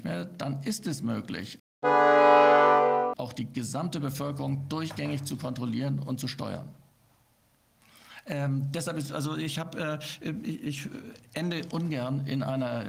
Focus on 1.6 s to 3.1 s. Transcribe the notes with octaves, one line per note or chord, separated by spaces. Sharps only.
D3 B3 D4 G#4 B4
G4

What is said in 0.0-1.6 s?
mehr. Dann ist es möglich,